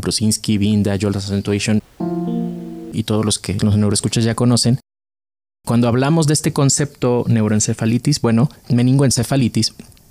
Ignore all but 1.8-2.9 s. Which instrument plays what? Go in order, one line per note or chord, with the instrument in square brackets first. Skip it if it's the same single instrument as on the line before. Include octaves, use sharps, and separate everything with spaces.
[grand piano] F3 [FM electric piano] E4
[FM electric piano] A#3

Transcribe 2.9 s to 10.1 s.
y todos los que los neuroescuchas ya conocen. Cuando hablamos de este concepto neuroencefalitis, bueno, meningoencefalitis,